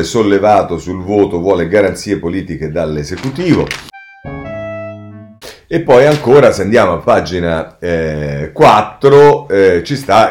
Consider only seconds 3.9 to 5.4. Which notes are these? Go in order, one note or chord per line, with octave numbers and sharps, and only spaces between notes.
G5
G1 D#2 C#3 C#5
G#2 E5
A3